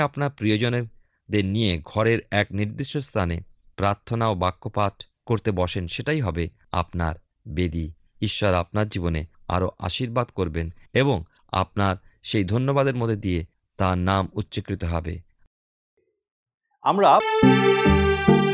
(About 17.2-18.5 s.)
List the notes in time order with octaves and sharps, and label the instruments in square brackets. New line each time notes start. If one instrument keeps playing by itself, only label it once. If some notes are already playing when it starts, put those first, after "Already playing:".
Already playing: [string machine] A4
[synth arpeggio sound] C3 G3 C4 [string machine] G4
[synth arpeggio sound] D#2 D3 G3 D4 [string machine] G4
[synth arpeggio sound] D3 G3 A#3 F4 A4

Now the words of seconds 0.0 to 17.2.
আপনার প্রিয়জনদের নিয়ে ঘরের এক নির্দিষ্ট স্থানে প্রার্থনা ও বাক্যপাঠ করতে বসেন, সেটাই হবে আপনার বেদি। ঈশ্বর আপনার জীবনে আরও আশীর্বাদ করবেন এবং আপনার সেই ধন্যবাদের মধ্যে দিয়ে তার নাম উচ্চকৃত হবে। আমরা